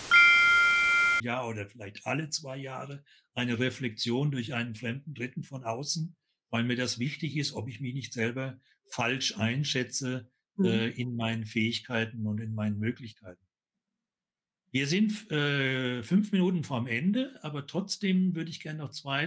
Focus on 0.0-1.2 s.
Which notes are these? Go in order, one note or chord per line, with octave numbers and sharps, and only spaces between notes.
F6 C7 D7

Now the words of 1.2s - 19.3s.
Jahr oder vielleicht alle zwei Jahre eine Reflexion durch einen fremden Dritten von außen, weil mir das wichtig ist, ob ich mich nicht selber falsch einschätze mhm. äh, in meinen Fähigkeiten und in meinen Möglichkeiten. Wir sind äh, fünf Minuten vorm Ende, aber trotzdem würde ich gerne noch zwei,